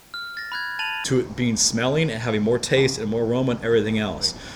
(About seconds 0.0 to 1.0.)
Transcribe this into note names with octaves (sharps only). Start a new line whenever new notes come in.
F6
A6 A#6
B5 F#6 G#6
A5 A6 D#7 F7 F#7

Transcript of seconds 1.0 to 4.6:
to it being smelling and having more taste and more aroma and everything else.